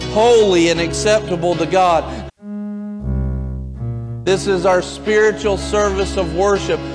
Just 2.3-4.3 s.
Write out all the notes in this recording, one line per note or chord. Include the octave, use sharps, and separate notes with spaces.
G#3
C2
A#2